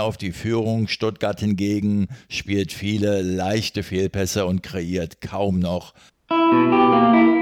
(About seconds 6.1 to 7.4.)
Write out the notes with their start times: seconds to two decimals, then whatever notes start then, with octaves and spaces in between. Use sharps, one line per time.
6.31 E4
6.52 B2
6.72 G4
6.93 A#3
7.13 E4